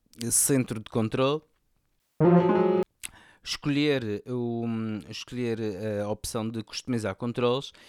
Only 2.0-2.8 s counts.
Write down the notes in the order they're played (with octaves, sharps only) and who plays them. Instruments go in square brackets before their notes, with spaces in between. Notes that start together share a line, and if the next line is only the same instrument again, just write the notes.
[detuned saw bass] D#3
[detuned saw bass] F3 [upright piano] F#3
[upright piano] F3
G#3
F#3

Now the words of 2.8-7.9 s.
escolher, o, escolher a opção de customizar controles